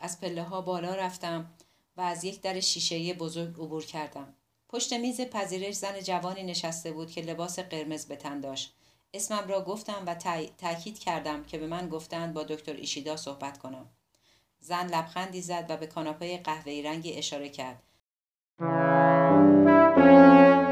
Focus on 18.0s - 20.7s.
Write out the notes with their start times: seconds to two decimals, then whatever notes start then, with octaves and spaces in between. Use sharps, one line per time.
18.61 C#3 E3
19.29 G2
19.65 E4
19.96 F2 C#4